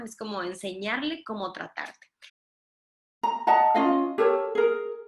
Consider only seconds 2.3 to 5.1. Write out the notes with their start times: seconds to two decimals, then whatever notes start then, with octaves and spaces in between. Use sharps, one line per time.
3.23 A#5
3.47 D#5 F#5 A5 A#5
3.75 C#4 F4 D#5 F5
4.18 G4 A4 A#4 C#5
4.55 G#4 A#4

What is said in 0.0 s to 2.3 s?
Es como enseñarle cómo tratarte.